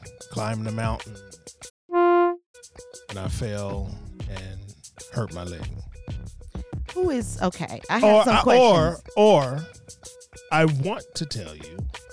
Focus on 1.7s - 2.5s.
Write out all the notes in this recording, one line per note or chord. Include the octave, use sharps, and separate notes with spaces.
F4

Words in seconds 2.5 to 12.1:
and I fell and hurt my leg. Who is okay? I have Or, some questions. or, or I want to tell you